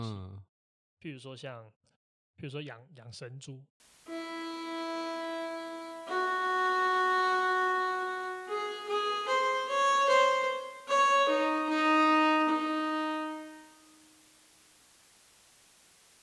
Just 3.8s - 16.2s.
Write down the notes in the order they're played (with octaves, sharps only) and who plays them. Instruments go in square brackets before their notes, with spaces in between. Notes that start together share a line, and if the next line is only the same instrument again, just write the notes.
[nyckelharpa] E4
F#4
G#4
G#4
C5
C#5
C5
C#5
D#4
D#4
D#4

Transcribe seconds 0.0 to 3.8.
嗯譬如说像，譬如说养养神猪，